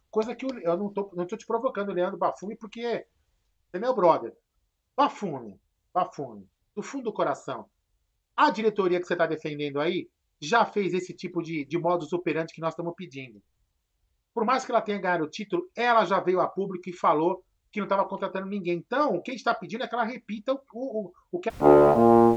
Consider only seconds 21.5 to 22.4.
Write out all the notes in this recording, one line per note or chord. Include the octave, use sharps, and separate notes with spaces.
D2
A#2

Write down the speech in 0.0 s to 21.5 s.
Coisa que eu, eu não, tô, não tô te provocando, Leandro Bafume, porque é meu brother. Bafume, Bafume, do fundo do coração. A diretoria que você está defendendo aí já fez esse tipo de, de modus operandi que nós estamos pedindo. Por mais que ela tenha ganhado o título, ela já veio a público e falou que não estava contratando ninguém. Então, o que a gente está pedindo é que ela repita o, o, o que